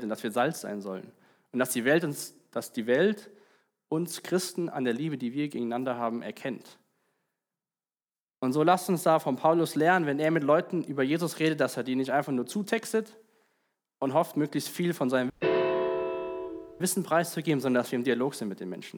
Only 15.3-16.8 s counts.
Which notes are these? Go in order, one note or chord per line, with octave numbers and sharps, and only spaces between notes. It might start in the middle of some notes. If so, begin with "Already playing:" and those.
E4 F#4 A4 C5